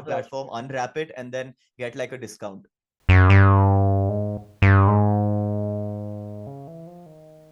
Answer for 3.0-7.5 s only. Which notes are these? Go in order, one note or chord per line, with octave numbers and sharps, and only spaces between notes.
F#2
G2
G#2
G2
G#2
C#3
E3
F3
D#3